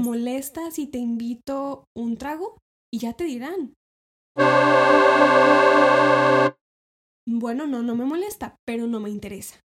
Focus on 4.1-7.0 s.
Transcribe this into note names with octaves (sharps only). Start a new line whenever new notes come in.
C3 D4 C5 C#5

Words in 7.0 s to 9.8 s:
bueno, no, no me molesta, pero no me interesa,